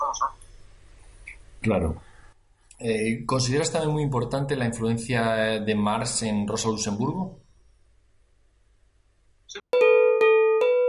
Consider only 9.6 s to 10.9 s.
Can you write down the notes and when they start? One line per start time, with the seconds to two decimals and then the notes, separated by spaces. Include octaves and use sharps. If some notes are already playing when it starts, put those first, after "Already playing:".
9.73 B4
9.81 A4
10.21 A4
10.61 B4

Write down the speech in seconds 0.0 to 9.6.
como son. Claro. Eh, ¿Consideras también muy importante la influencia de Marx en Rosa Luxemburgo? Sí,